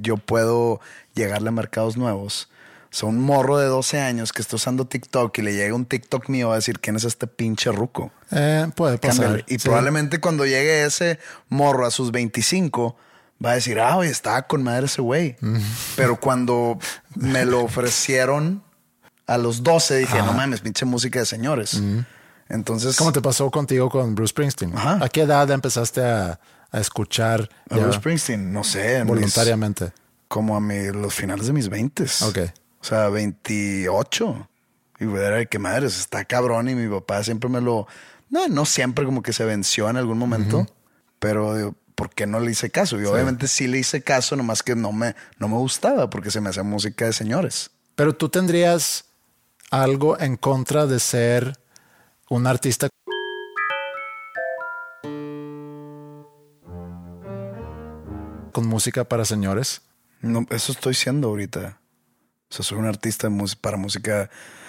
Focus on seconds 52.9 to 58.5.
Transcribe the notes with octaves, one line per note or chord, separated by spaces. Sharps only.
F#4 G#4 A#5 G#6 G7
D#6 E6 G#6 A6 B6 D7
C#5 A5 F#6 D7 E7 G7
E6 C#7
C5 E5 F5 G6 A6
B5 F6
D3
F2
A#2 G3
D#2 A#3
D#2 G#2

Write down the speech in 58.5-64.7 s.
con música para señores. No, eso estoy siendo ahorita. O sea, soy un artista para música